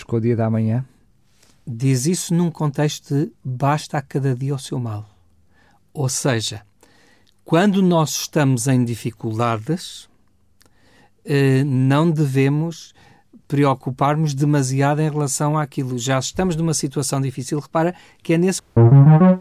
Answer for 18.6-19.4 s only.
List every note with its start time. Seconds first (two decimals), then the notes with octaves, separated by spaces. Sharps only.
18.77 A#2
18.91 C#3
19.06 D#3
19.20 F#3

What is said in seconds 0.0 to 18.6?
com o dia da manhã? Diz isso num contexto de basta a cada dia o seu mal. Ou seja, quando nós estamos em dificuldades, não devemos preocuparmos demasiado em relação àquilo. Já estamos numa situação difícil. Repara que é nesse